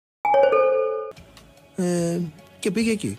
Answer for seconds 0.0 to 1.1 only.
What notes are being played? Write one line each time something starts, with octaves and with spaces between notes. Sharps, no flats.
G#5
C#5
C5
A4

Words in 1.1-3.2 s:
Ε, και πήγε εκεί.